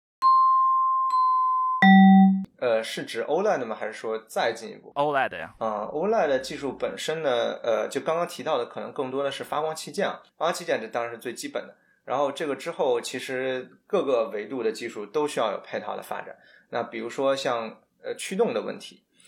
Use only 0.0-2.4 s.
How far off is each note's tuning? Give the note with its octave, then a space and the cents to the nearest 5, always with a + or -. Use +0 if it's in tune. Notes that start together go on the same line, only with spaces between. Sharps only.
C6 +5
C6 -30
G3 -30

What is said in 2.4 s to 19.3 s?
呃，是指 OLED 吗？还是说再进一步？OLED 呀。啊，OLED 技术本身呢，呃，就刚刚提到的，可能更多的是发光器件。发光器件这当然是最基本的。然后这个之后，其实各个维度的技术都需要有配套的发展。那比如说像呃驱动的问题，